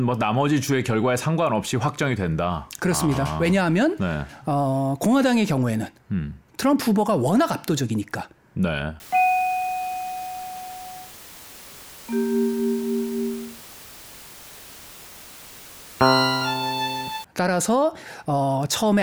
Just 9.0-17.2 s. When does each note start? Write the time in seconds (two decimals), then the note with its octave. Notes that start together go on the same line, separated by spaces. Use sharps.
9.12 F#5 D#7
12.09 A#3 G4
16.01 C3 B5 F6
16.46 A5